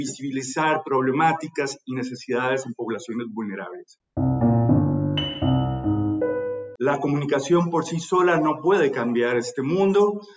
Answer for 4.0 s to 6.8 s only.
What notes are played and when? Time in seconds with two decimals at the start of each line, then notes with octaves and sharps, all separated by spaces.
4.17 C2
4.41 A#2
4.69 G1
5.17 F#7
5.42 C2
5.84 G#2
6.21 B4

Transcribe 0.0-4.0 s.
visibilizar problemáticas y necesidades en poblaciones vulnerables.